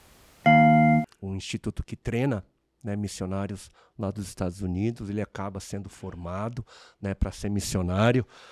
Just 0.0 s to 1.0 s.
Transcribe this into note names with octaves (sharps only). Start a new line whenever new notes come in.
D#2 F5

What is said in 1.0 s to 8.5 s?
um instituto que treina né, missionários lá dos Estados Unidos. Ele acaba sendo formado né, para ser missionário.